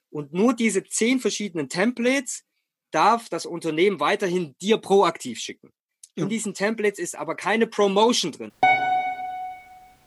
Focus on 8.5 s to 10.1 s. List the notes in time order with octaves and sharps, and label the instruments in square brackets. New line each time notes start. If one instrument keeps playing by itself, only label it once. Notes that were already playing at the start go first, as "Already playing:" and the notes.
[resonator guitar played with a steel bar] F#5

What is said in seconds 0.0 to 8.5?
Und nur diese zehn verschiedenen Templates darf das Unternehmen weiterhin dir proaktiv schicken. In diesen Templates ist aber keine Promotion drin.